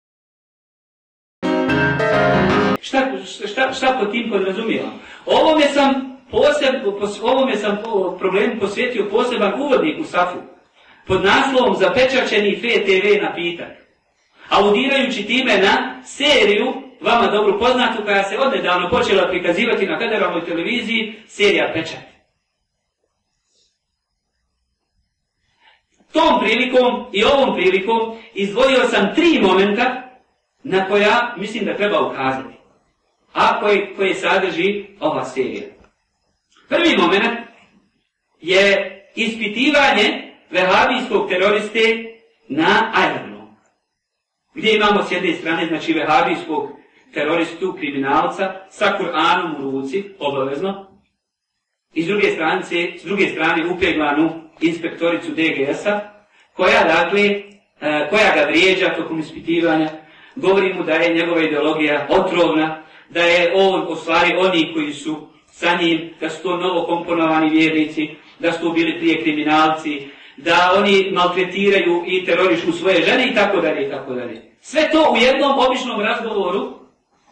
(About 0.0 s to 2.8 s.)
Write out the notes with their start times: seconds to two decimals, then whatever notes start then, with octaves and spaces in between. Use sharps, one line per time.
1.43 F#3 C4 D#4
1.68 E2 C#3 D#4 G6 E7
1.99 A4 D#5 E5
2.12 C2 C#3 C5 D#5 F5
2.34 E2 F#3 G3
2.49 G#2 G3 C4 G#4 D#6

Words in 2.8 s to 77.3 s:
Šta, šta, šta po tim podrazumijevam? Ovome sam, poseb, ovome sam problem posvetio poseban uvodnik u Safu. Pod naslovom Zapečačeni FTV pitanje. Audirajući time na seriju, vama dobro poznatu, koja se odnedavno počela prikazivati na federalnoj televiziji, serija Pečat. Tom prilikom i ovom prilikom izdvojio sam tri momenta na koja mislim da treba ukazati. A koje, koje sadrži ova serija. Prvi moment je ispitivanje vehabijskog teroriste na aerodromu. Gdje imamo s jedne strane znači vehabijskog teroristu, kriminalca, sa Kur'anom u ruci, obavezno. I s druge strane, s druge strane upeglanu inspektoricu DGS-a, koja dakle, e, koja ga vrijeđa tokom ispitivanja, govori mu da je njegova ideologija otrovna, da je on, u stvari, oni koji su sa njim, da su to novo komponovani vjernici, da su to bili prije kriminalci, da oni maltretiraju i terorišu svoje žene i tako dalje i tako dalje. Sve to u jednom običnom razgovoru,